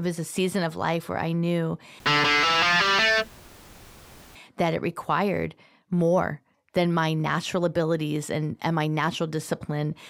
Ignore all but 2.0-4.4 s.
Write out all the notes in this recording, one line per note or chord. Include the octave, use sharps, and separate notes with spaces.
D3
D3
E3
F3
G3
A3